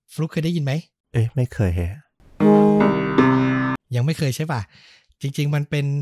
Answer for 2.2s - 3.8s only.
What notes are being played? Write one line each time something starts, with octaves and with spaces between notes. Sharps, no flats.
D#3 G#3
C2
C3